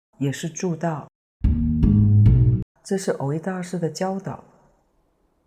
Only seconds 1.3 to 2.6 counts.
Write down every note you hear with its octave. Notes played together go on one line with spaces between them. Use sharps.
D#2
G#2
B1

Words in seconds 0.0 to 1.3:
也是助道，